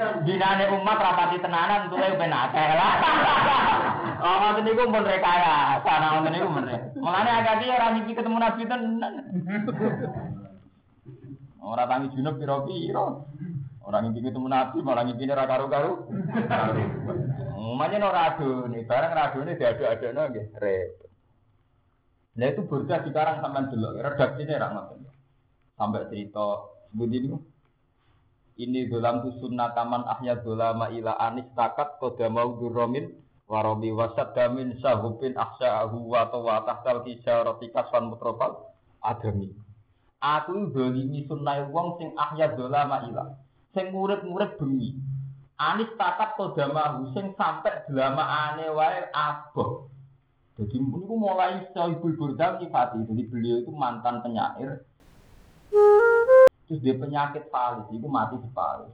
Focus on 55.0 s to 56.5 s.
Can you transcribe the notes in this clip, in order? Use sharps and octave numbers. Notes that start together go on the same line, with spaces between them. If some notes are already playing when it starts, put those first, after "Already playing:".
G#4
A#4
C5